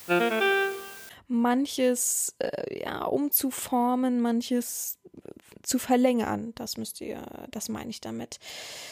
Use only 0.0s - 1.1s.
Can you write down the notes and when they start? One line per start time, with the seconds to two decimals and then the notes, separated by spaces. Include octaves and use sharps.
0.10 F3
0.20 A#3
0.30 A3
0.41 G4